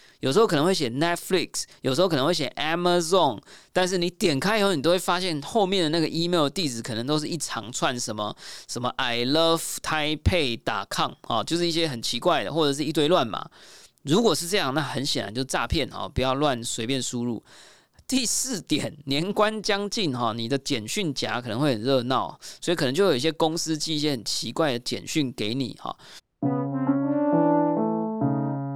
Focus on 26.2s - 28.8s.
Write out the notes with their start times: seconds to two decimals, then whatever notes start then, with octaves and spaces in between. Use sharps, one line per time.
26.43 C#3 B3
26.72 C4
26.87 C#4
27.02 D4
27.32 E3
27.77 A3
28.21 C#3 D#4